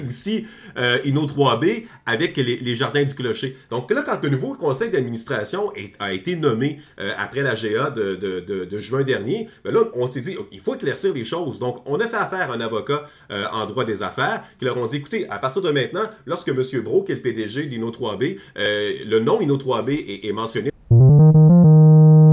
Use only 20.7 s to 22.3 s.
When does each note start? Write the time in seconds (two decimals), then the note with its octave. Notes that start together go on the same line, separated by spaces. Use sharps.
20.91 A#2
21.00 C3
21.09 D3
21.19 D#3
21.34 D#3
21.49 F3
21.64 D#3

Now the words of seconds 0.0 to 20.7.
aussi euh, Inno 3B avec les, jardins du clocher. Donc là, quand le nouveau conseil d'administration a été nommé euh, après la GA de, juin dernier, ben là, on s'est dit, il faut éclaircir les choses. Donc, on a fait affaire à un avocat euh, en droit des affaires qui leur ont dit, écoutez, à partir de maintenant, lorsque M. Bro, qui est le PDG d'Inno 3B, euh, le nom Inno 3B est, est mentionné